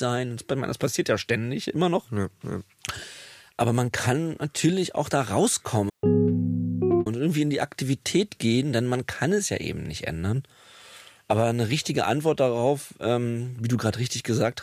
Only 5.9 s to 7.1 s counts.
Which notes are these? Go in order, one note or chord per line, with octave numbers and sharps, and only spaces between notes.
G#2 F3 B3 G#4
F#4
F4